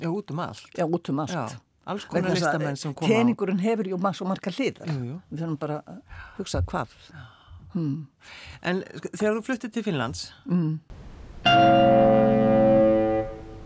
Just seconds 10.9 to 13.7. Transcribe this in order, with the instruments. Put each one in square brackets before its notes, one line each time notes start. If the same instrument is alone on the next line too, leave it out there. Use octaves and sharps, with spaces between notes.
[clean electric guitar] C2 F5 [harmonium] A2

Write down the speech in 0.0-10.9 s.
Já, út um allt Já, út um allt Já, alls konar listamenn sem koma á Teningurinn hefur ju svo margar hliðar við þurfum bara að hugsa hvað hmm. En þegar þú fluttið til Finnlands mm.